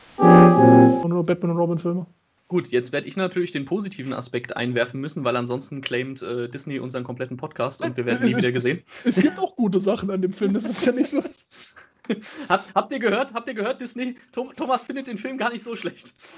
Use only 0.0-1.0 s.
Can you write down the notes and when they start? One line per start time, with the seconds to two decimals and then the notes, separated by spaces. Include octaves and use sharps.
0.20 F3 B3 C#4 D4 G4 G#4
0.55 A#2 F#3 C4 G4 G#5